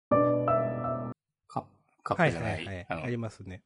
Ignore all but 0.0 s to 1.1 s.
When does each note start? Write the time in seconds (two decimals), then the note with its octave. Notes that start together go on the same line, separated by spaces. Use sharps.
0.11 B2 B3 D4 D5 D6
0.48 E5 E6
0.84 E5 E6